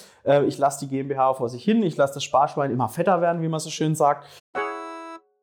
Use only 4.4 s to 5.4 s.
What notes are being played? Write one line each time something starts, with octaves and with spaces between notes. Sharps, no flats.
E4 G#4 C#5 F#5 E6